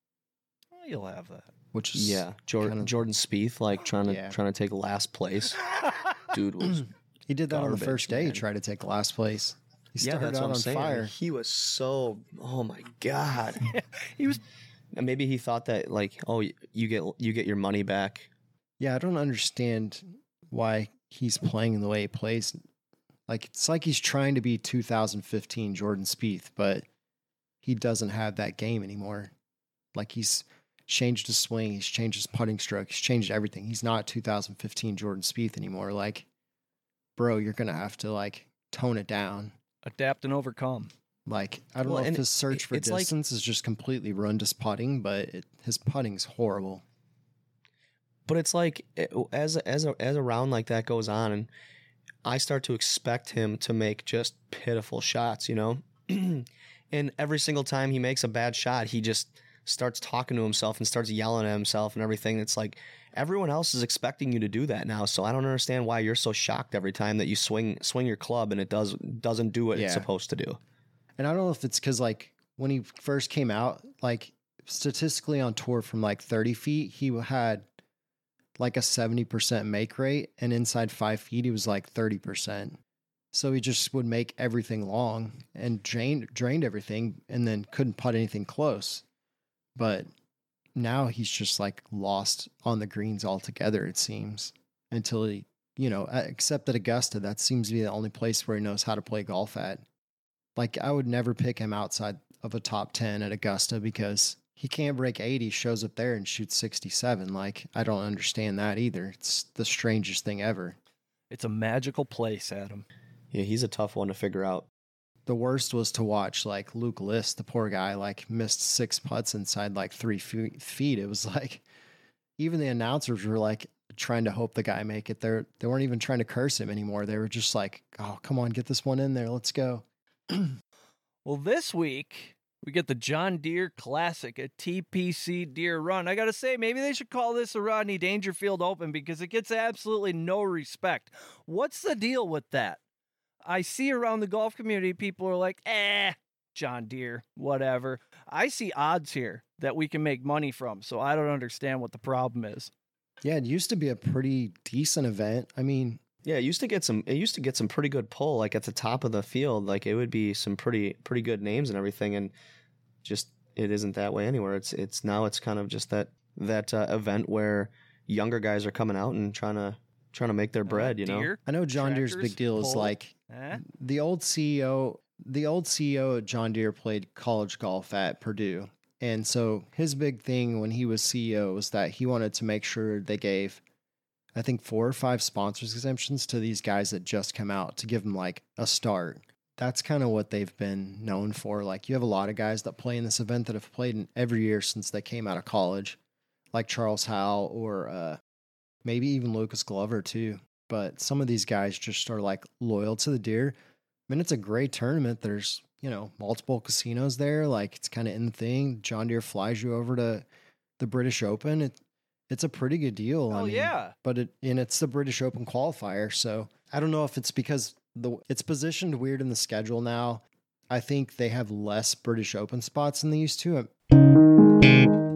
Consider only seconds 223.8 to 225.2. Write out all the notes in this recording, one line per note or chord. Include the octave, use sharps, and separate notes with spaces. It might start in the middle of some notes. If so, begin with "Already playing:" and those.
C#3 D#4
D#3
G#3
C3 D#3
D#4